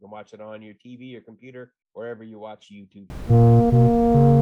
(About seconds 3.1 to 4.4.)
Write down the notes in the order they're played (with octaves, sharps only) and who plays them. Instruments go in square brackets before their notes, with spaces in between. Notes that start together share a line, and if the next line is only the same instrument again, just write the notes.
[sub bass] A#2 [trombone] A#3
[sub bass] B2 [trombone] A#3
[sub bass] C#3